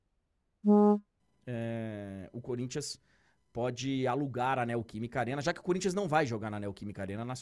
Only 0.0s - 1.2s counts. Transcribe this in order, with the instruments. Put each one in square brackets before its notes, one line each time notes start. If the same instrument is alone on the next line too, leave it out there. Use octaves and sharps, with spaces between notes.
[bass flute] G#3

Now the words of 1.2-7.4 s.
É, o Corinthians pode alugar a Neoquímica Arena, já que o Corinthians não vai jogar na Neoquímica Arena nas